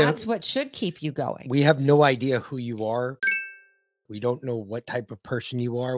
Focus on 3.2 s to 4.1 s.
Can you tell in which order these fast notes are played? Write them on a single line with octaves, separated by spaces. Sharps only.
G6 C#7 E7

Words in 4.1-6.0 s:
We don't know what type of person you are.